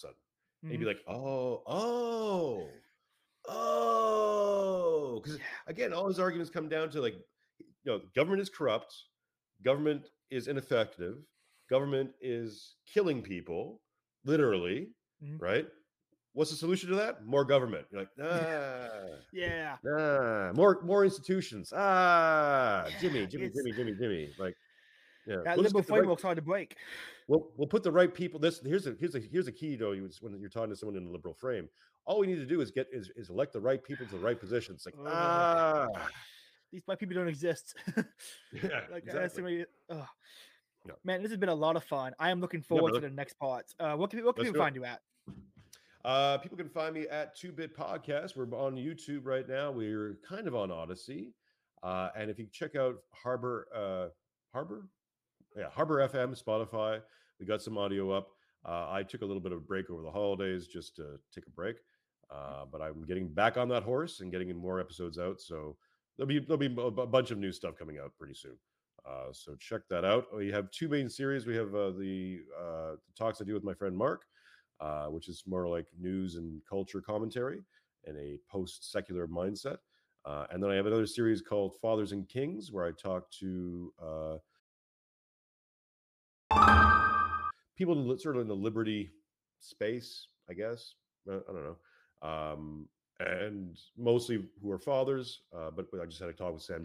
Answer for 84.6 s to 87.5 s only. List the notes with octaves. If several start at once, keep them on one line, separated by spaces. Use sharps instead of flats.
A5
D6
D#6
G6